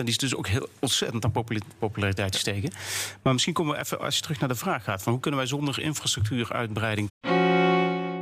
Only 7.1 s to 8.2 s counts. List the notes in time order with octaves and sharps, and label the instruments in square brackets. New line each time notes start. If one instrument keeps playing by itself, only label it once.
[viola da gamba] F3 C#4 F#4